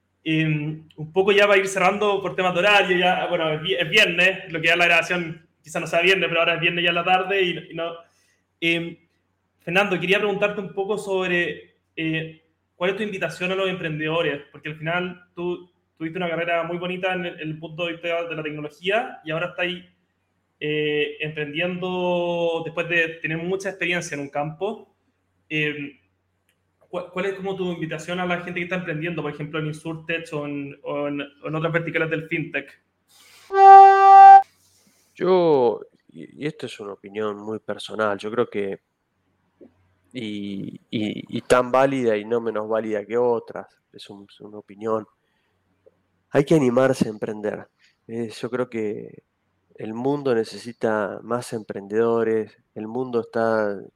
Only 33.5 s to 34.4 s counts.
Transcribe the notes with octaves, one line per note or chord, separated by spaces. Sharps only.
G4